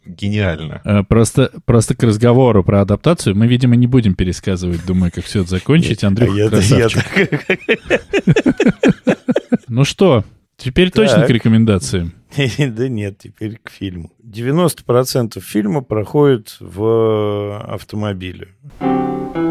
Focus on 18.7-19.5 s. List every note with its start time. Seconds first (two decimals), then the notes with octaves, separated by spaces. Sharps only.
18.81 D3 F#3 C4 G4
19.35 E3